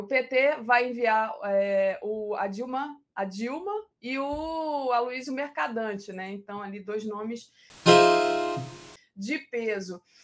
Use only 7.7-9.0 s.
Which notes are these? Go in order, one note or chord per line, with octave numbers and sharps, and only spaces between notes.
D#4 F4 G#4 C5 E5 F5